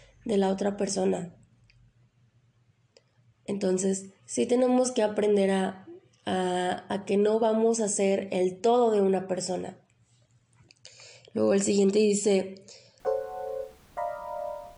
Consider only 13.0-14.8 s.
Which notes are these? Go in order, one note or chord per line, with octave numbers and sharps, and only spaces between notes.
A4 C5 C#5 F#5
D5 D#5 F5 A#5 B5